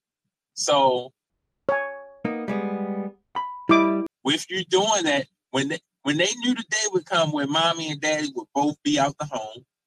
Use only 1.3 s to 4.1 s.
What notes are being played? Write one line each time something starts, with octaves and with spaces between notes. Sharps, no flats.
C#5 G#5
A#3 B3 D#4
G3 G#3 B3
B5
G3 E4 D#5 D6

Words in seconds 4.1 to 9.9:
with you doing that, when they when they knew the day would come when mommy and daddy would both be out the home,